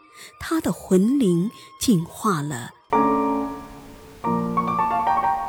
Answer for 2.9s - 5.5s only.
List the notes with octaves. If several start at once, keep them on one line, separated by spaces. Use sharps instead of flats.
D3 A3 C#4 A#5 D6
A#2 F3 A#3 A#5 D6
C#6
D6
A5 C#6
F5 A5
C#6
G5 A#5
C#6
G5 A#5